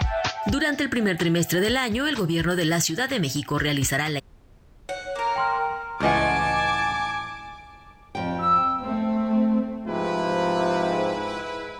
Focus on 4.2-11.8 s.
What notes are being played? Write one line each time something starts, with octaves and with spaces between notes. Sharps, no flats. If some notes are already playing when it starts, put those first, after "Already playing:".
C#5 F#5
A#3 A#4
G5 C6 F6
C#2 A2 E3 D#5 F#5 G#5 A5 D6
F2 G5
E6
A3 C4
G#2 C3 F3 E4 B4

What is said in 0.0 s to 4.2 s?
Durante el primer trimestre del año, el gobierno de la Ciudad de México realizará la